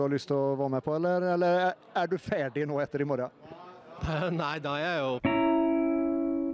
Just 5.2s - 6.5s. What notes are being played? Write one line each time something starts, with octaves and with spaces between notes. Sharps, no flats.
C#4 E4 A#5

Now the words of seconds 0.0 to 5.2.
har lyst til å være med på, eller, eller er du ferdig nå etter i morgen? Nei, da er jeg jo